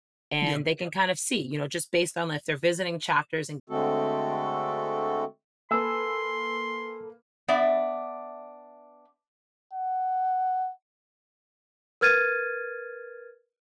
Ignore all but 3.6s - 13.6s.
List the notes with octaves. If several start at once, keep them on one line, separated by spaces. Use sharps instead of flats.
D3 G#3 A3 C4 F#4 A4
A#3 A4 B4 G#5 C6 E6
B3 D4 D5 E5
F#5
A#4 B4 F6 G#6 A6 D#7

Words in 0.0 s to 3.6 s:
and yeah. they can kind of see, you know, just based on if they're visiting chapters and